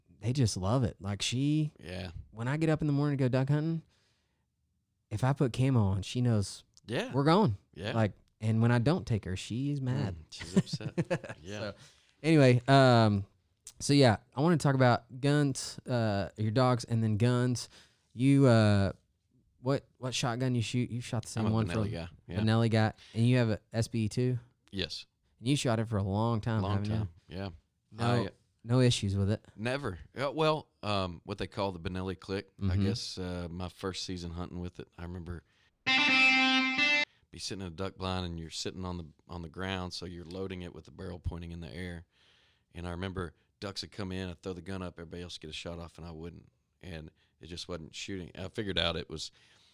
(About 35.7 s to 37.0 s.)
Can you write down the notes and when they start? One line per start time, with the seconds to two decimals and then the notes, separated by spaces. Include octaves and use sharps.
35.87 C4
35.98 D4
36.09 C4
36.78 D4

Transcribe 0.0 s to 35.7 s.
they just love it. Like she, yeah, when I get up in the morning to go duck hunting, if I put camo on, she knows yeah, we're going. yeah. Like, and when I don't take her, she's mad. Mm, she's upset. yeah. So, anyway, um, So yeah, I want to talk about guns, uh, your dogs, and then guns. You, uh, what what shotgun you shoot? You shot the same I'm a one Benelli from guy. Yeah. Benelli guy, and you have a SBE too. Yes. And you shot it for a long time. Long haven't you? time. Yeah. No, I, no issues with it. Never. Uh, well, um, what they call the Benelli click. I Mhm. guess uh, my first season hunting with it, I remember